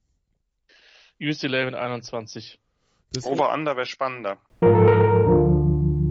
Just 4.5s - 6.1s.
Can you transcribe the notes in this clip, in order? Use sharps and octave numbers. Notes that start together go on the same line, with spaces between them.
G#2 F3 A#4
A4
A#4
D2 D3 F3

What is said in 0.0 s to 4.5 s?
UCLA mit 21. Das Over-Under wäre spannender.